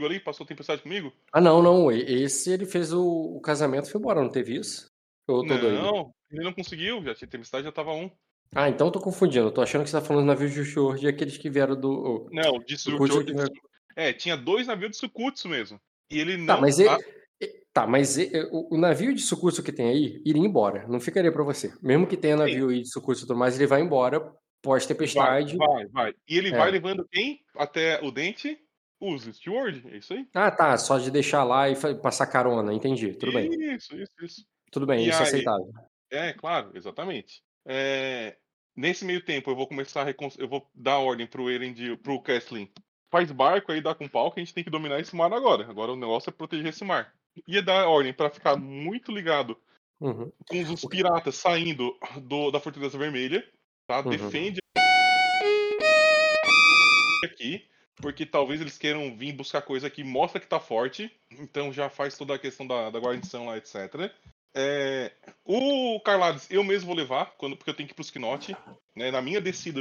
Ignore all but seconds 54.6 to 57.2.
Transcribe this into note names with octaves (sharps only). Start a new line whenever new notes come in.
F#5
G#4
D#5
D6 D#6